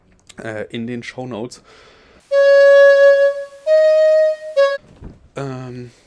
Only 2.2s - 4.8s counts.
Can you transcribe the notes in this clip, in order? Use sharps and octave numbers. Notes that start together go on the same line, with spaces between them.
C#5
D#5
C#5